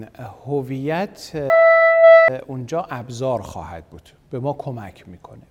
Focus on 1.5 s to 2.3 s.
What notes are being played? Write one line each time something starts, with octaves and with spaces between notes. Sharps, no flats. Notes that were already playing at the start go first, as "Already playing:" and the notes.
Already playing: E5
E5